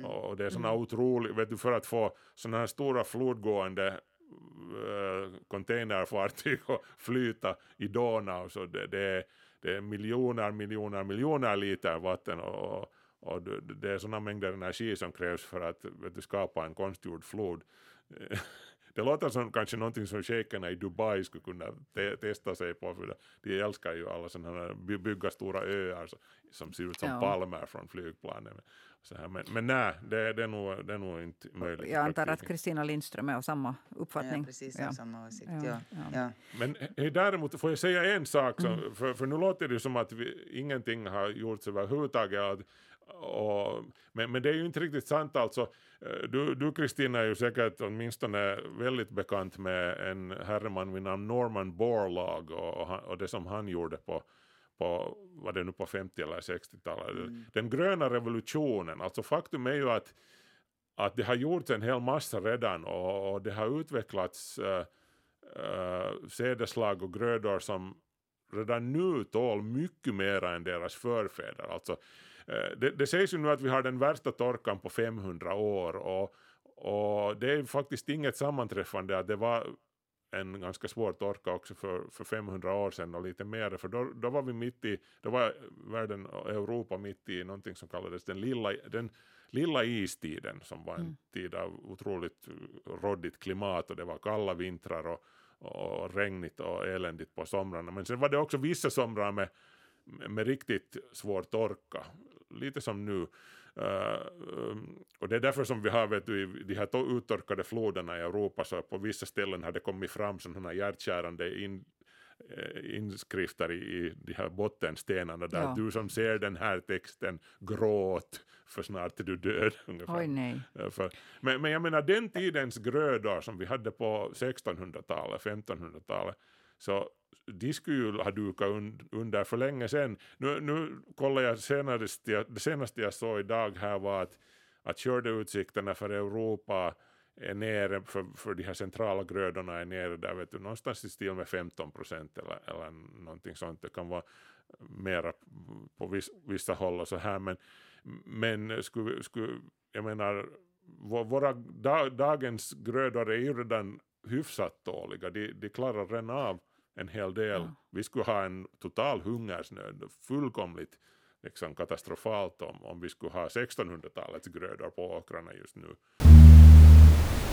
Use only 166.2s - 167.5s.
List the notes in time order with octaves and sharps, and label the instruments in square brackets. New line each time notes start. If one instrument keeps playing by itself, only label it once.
[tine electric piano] D#2